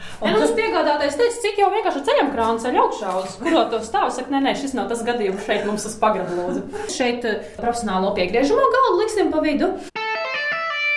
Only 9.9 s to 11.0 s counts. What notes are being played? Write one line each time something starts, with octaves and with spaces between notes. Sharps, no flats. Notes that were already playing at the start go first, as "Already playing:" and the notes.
A4
E5
C5
D5
E5
D5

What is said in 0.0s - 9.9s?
Un tas piegādātājs teica, cik jau vienkārši ceļam krānu ceļ augšā, uz kuro to stāv. Saka, nē, nē, šis nav tas gadījums, šeit mums tas pagrabu lūdzu. Šeit eh, profesionālo piegriežamo galdu liksim pa vidu,